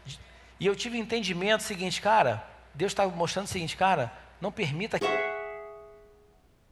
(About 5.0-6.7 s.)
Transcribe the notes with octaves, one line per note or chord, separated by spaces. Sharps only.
G#4 C#5 E5 F#5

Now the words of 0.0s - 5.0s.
E eu tive o entendimento seguinte, cara, Deus está mostrando o seguinte, cara, não permita